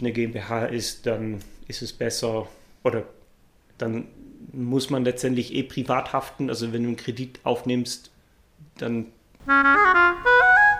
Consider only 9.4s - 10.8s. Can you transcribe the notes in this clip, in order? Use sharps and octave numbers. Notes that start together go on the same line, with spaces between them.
C#4
C#4
G#4
F#4
F4
B4
F#5
G#5